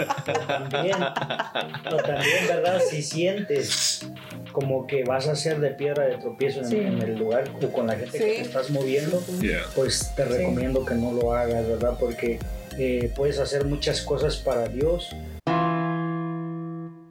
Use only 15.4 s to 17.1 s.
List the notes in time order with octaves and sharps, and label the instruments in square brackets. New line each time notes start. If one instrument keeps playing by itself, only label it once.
[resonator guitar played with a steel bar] E3 F4